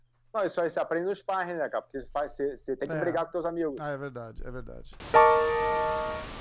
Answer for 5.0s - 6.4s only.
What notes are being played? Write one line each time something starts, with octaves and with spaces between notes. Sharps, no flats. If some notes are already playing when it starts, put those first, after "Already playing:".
A#4 D#5 A5 C#6 D6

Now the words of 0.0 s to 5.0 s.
Não, isso aí você aprende no sparring, né, cara? Porque você, faz, você, você tem que É. brigar com teus amigos. Ah, é verdade, é verdade.